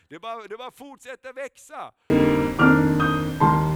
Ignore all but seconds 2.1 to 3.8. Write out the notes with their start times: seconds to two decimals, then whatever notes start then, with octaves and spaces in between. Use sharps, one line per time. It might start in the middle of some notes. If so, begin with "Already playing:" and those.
Already playing: F2 D3 G3 A#3 D#4
2.59 F2 D#3 A#3 D4 D6 F6
3.00 D#6 G6
3.40 D#2 D#3 G3 A5 C6